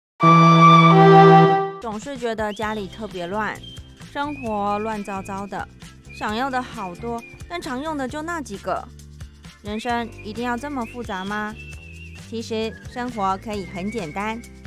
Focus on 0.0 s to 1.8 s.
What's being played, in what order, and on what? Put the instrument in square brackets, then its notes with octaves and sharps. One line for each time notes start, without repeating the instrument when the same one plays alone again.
[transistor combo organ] E3 [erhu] D6
[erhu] G4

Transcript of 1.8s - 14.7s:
总是觉得家里特别乱，生活乱糟糟的，想要的好多，但常用的就那几个。人生一定要这么复杂吗？其实生活可以很简单，